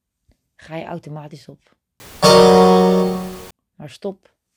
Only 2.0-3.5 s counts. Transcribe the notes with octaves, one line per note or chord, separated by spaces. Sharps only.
F#3 G3 A#4 D#5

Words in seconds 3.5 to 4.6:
Maar stop